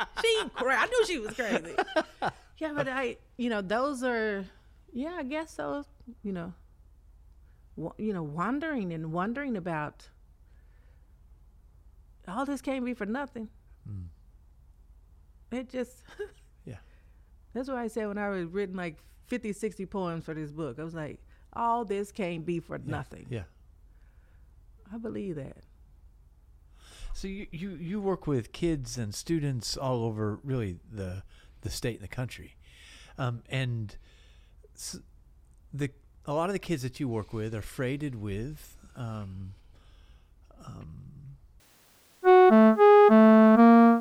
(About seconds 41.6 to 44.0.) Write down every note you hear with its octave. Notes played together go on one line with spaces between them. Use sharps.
F#4
A3
G#4
A3
A#3